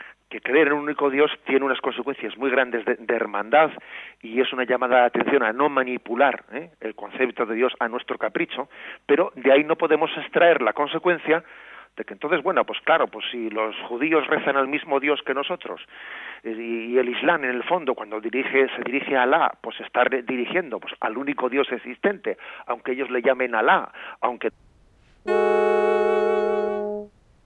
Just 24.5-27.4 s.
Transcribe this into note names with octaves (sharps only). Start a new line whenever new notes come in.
G#3 F#4 A4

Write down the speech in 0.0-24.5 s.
que creer en un único Dios tiene unas consecuencias muy grandes de, hermandad y es una llamada de atención a no manipular ¿eh? el concepto de Dios a nuestro capricho, pero de ahí no podemos extraer la consecuencia de que entonces, bueno, pues claro, pues si los judíos rezan al mismo Dios que nosotros eh, y, el Islam en el fondo cuando dirige se dirige a Alá, pues está dirigiendo pues al único Dios existente, aunque ellos le llamen Alá, aunque